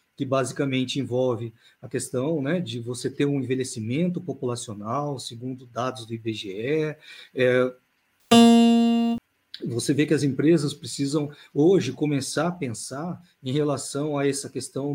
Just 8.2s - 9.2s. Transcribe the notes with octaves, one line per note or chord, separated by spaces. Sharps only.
A#3